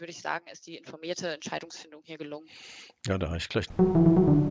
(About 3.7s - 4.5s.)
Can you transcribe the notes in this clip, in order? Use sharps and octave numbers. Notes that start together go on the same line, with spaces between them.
F#3
E3
E3
F#3
D3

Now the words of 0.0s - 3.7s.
würde ich sagen, ist die informierte Entscheidungsfindung hier gelungen. Ja, da habe ich gleich